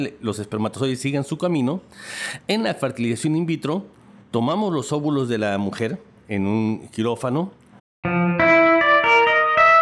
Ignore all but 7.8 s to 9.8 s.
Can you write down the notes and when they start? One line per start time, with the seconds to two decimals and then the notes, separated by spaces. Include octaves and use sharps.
8.05 F3
8.40 E4
8.81 D5
9.04 A#4
9.27 D#5
9.57 E5